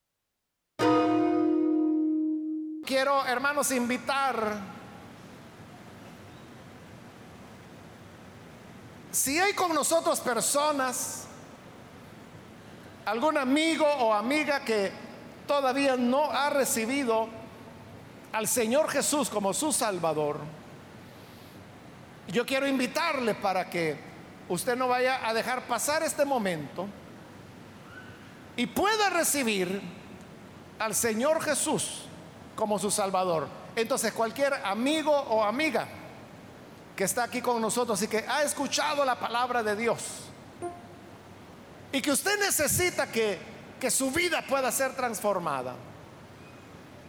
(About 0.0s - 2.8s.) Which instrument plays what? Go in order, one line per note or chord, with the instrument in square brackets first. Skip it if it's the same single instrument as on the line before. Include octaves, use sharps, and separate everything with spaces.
[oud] D#4 F4 B4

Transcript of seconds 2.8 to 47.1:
quiero, hermanos, invitar, si hay con nosotros personas algún amigo o amiga que todavía no ha recibido al Señor Jesús como su Salvador, yo quiero invitarle para que usted no vaya a dejar pasar este momento y pueda recibir al Señor Jesús como su Salvador. Entonces cualquier amigo o amiga que está aquí con nosotros y que ha escuchado la palabra de Dios, y que usted necesita que, que su vida pueda ser transformada.